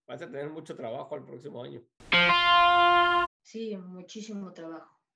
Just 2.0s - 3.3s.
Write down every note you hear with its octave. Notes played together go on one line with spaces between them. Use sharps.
F3
F4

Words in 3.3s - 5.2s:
Sí, muchísimo trabajo.